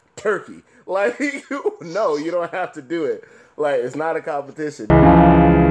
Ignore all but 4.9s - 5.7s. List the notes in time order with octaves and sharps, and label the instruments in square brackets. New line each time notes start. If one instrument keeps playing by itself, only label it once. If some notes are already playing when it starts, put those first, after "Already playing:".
Already playing: [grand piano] C#2 [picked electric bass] E3
[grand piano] C#3 F3